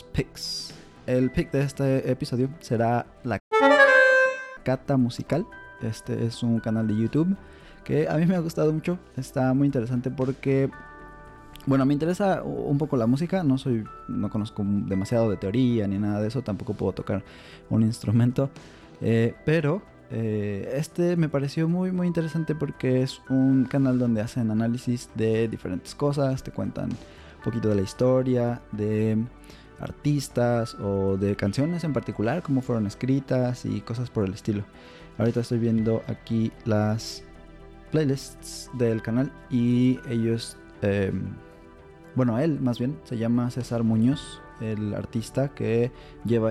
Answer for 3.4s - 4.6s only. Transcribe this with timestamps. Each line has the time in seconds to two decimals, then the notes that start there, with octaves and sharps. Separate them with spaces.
3.53 A4
3.61 C#4
3.70 D5
3.78 C#5
3.87 C5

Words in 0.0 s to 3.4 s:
picks. El pick de este episodio será La